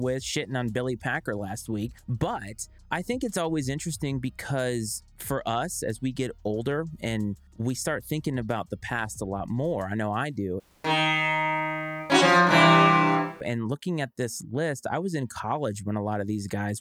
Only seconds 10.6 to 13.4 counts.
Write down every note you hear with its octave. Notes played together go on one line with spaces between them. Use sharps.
D#3
C#4 E4 F#4
F3
G2 C3 E3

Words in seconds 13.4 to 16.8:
And looking at this list, I was in college when a lot of these guys